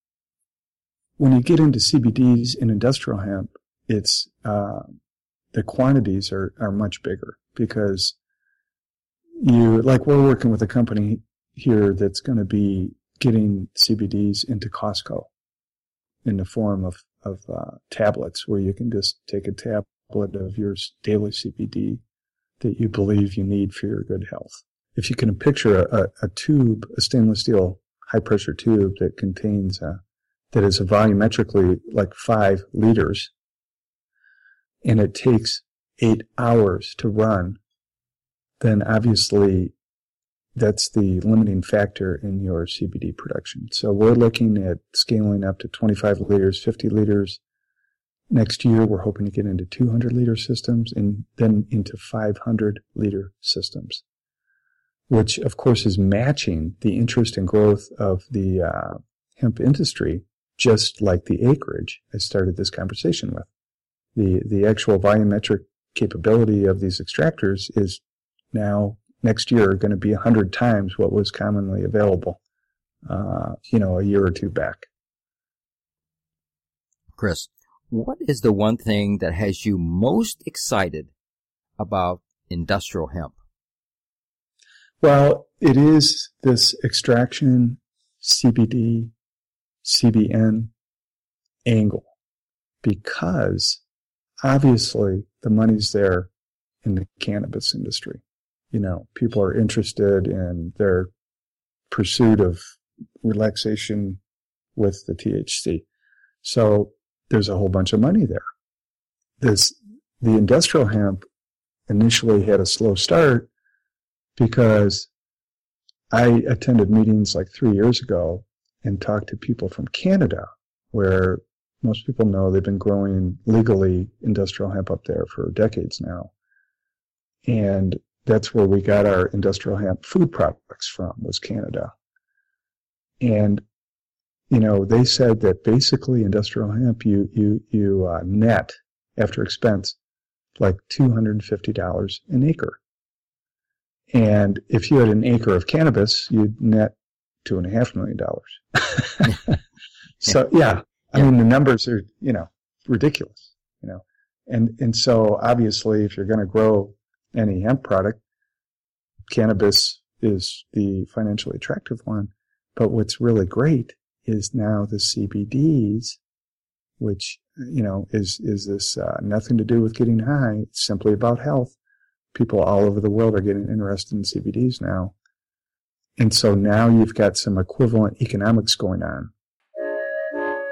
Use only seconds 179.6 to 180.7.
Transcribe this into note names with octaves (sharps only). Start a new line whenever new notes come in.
D4 F4 G#4 C#5 D#5
D4 F4 G#4 C#5